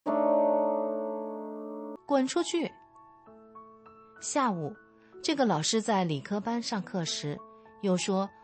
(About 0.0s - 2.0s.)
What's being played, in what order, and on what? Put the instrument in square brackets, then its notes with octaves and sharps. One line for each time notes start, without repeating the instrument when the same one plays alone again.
[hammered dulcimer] A3 D4 D#4 C#5